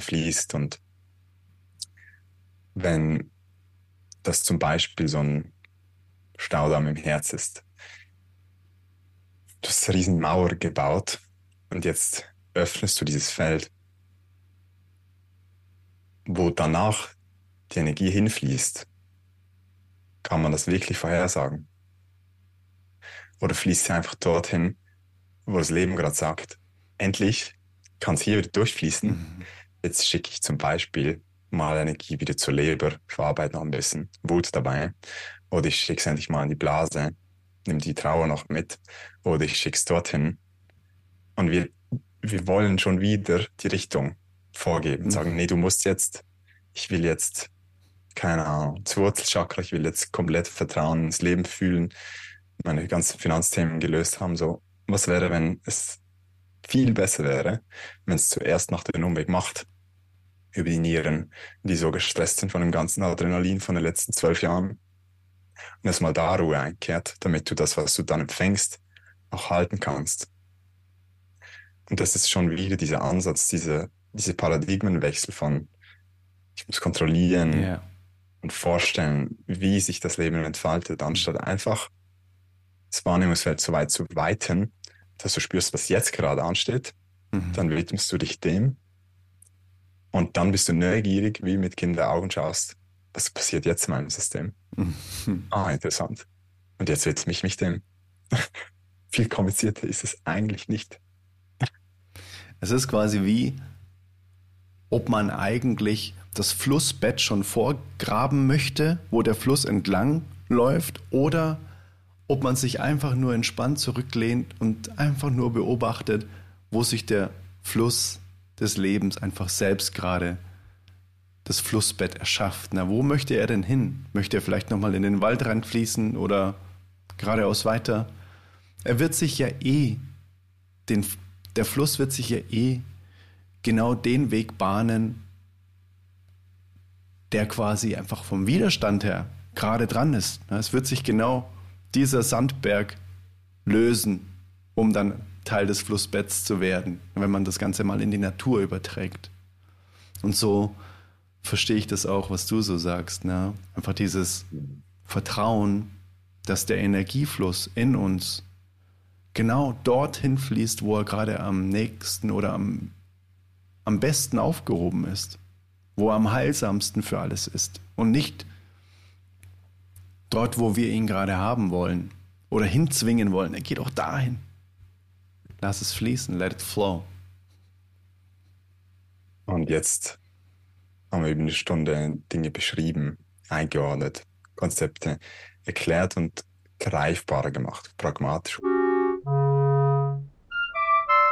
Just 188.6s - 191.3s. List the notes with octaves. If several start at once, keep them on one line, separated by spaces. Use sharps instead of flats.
C#4 F#4 G4
C#3
F6
E5 D6
D5 C6 E6